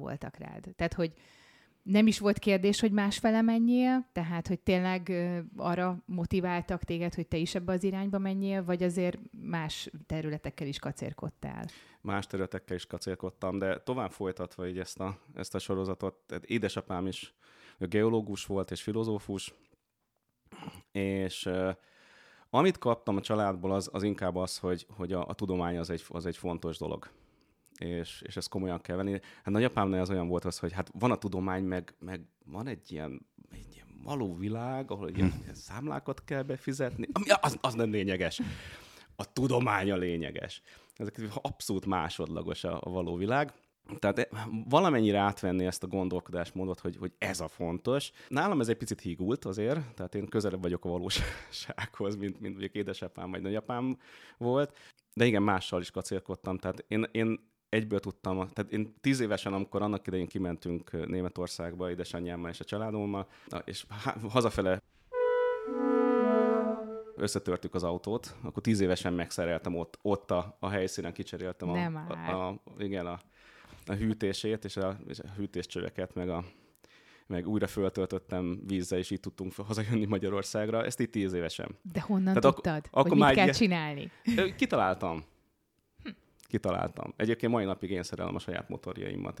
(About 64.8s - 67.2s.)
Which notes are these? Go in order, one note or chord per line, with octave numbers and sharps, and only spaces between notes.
A4 B4
B3 C#4
A3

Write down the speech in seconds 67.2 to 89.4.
összetörtük az autót, akkor tíz évesen megszereltem ott, ott a, a helyszínen, kicseréltem a, a, a, igen, a, a hűtését és a, és a hűtéscsöveket, meg a, meg újra föltöltöttem vízzel, és így tudtunk hazajönni Magyarországra. Ezt itt tíz évesen. De honnan Tehát tudtad, ak- hogy mit kell csinálni? Kitaláltam. Kitaláltam. Egyébként mai napig én szerelem a saját motorjaimat,